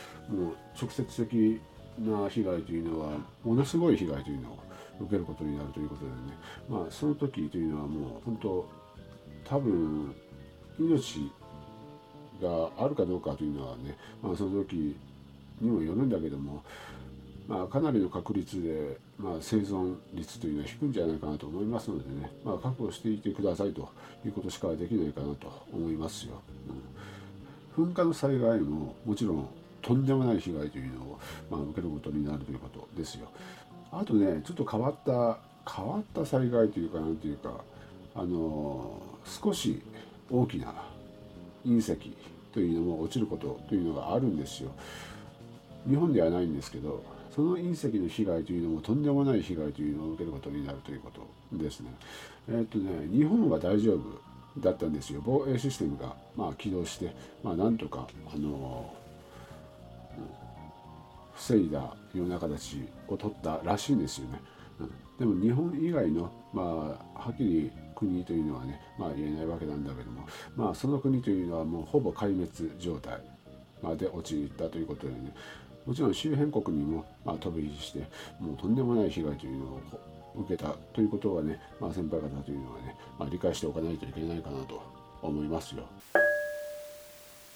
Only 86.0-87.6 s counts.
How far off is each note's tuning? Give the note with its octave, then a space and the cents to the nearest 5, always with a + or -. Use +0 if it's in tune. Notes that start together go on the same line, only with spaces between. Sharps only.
D5 +10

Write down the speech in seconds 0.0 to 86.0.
もう直接的な被害というのはものすごい被害というのを受けることになるということでねまあその時というのはもう本当多分命があるかどうかというのはね、まあ、その時にもよるんだけども、まあ、かなりの確率で、まあ、生存率というのは低いんじゃないかなと思いますのでね、まあ、確保していてくださいということしかできないかなと思いますよ。うん、噴火の災害ももちろんとんでもない被害というのを、まあ、受けることになるということですよ。あとね、ちょっと変わった、変わった災害というか、なんていうか、あの少し大きな隕石というのも落ちることというのがあるんですよ。日本ではないんですけど、その隕石の被害というのもとんでもない被害というのを受けることになるということですね。えー、っとね、日本は大丈夫だったんですよ。防衛システムが、まあ、起動して、まあ、なんとか、あの防いだような形を取ったらしいんですよね。でも日本以外の、まあ、はっきり国というのはね、まあ、言えないわけなんだけども、まあ、その国というのはもうほぼ壊滅状態まで陥ったということでねもちろん周辺国にも、まあ、飛び火してもうとんでもない被害というのを受けたということはね、まあ、先輩方というのはね、まあ、理解しておかないといけないかなと思いますよ。